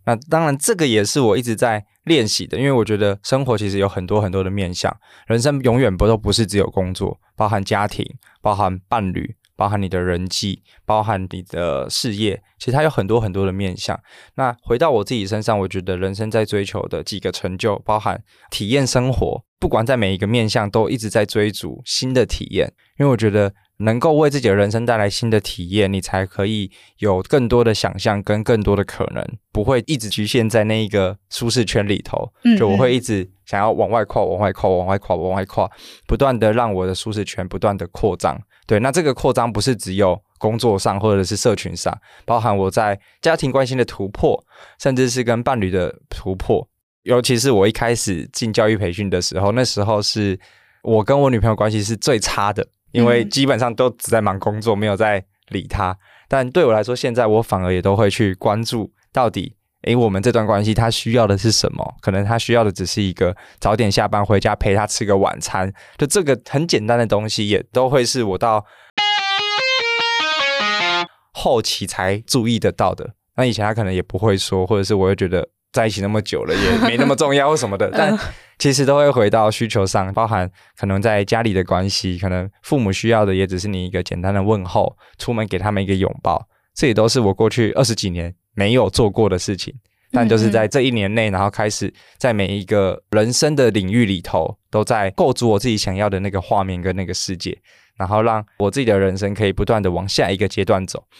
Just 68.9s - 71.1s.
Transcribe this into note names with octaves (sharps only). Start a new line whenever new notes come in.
G#4
G4
G#4
C5
A#4
A#4
D#4
C#4
G#3
F3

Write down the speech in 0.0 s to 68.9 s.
那当然，这个也是我一直在练习的，因为我觉得生活其实有很多很多的面向，人生永远不都不是只有工作，包含家庭，包含伴侣。包含你的人际，包含你的事业，其实它有很多很多的面向。那回到我自己身上，我觉得人生在追求的几个成就，包含体验生活，不管在每一个面向，都一直在追逐新的体验。因为我觉得能够为自己的人生带来新的体验，你才可以有更多的想象跟更多的可能，不会一直局限在那一个舒适圈里头。就我会一直想要往外跨，往外跨，往外跨，往外跨，不断的让我的舒适圈不断的扩张。对，那这个扩张不是只有工作上或者是社群上，包含我在家庭关系的突破，甚至是跟伴侣的突破。尤其是我一开始进教育培训的时候，那时候是我跟我女朋友关系是最差的，因为基本上都只在忙工作，没有在理她。但对我来说，现在我反而也都会去关注到底。诶，我们这段关系，他需要的是什么？可能他需要的只是一个早点下班回家陪他吃个晚餐，就这个很简单的东西，也都会是我到